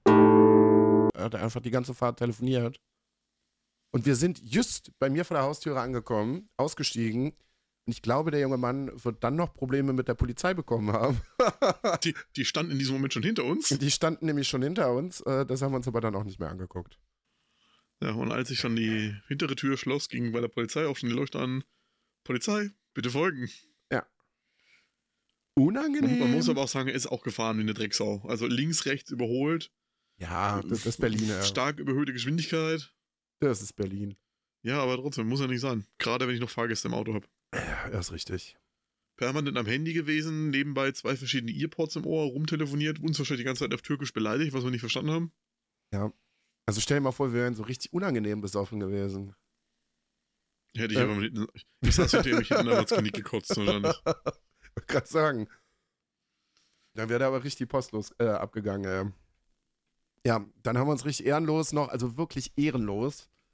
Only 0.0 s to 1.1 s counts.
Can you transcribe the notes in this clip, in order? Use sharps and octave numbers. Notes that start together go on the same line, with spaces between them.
A2 A3 D#4 G4